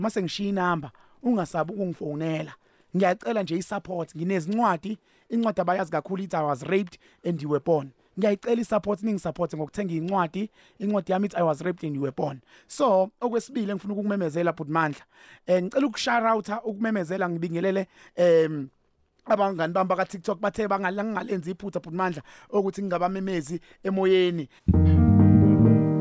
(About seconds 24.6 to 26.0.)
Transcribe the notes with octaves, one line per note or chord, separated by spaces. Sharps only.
F#2
F2 D#3
A#3
G2
D#3
A2
G#2 G3
A2
D#3